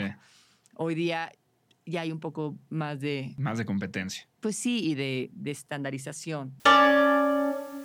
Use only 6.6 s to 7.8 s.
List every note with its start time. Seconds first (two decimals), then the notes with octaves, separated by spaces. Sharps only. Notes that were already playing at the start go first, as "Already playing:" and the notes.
6.65 C#4 D5 A5